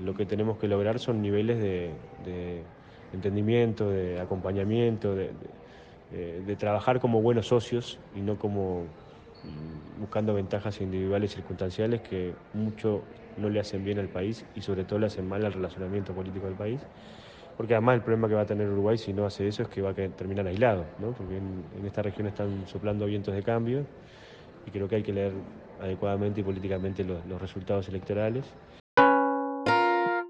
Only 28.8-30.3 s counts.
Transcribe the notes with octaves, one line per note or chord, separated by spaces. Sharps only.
C#4 B4
F4 A#4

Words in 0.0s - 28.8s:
lo que tenemos que lograr son niveles de, entendimiento, de acompañamiento, de, trabajar como buenos socios y no como mm, buscando ventajas individuales circunstanciales que mucho no le hacen bien al país y sobre todo le hacen mal al relacionamiento político del país. Porque además el problema que va a tener Uruguay si no hace eso es que va a terminar aislado, ¿no? porque en, en esta región están soplando vientos de cambio y creo que hay que leer adecuadamente y políticamente los, resultados electorales.